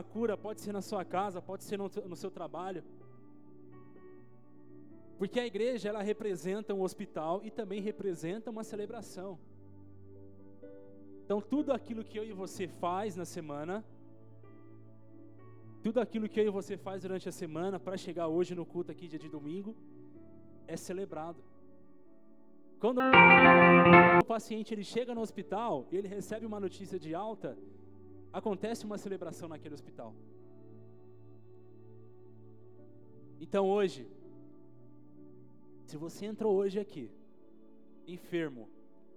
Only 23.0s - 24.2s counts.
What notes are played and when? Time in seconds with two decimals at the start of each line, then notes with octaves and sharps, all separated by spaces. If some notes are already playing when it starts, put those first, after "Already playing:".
Already playing: C4
23.13 F3 G4 A#4
23.30 G4
23.38 C4
23.45 F4
23.62 F3 G4
23.85 F3
23.93 F4 A4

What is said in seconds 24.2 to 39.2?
o paciente ele chega no hospital, ele recebe uma notícia de alta, acontece uma celebração naquele hospital. Então hoje, se você entrou hoje aqui, enfermo,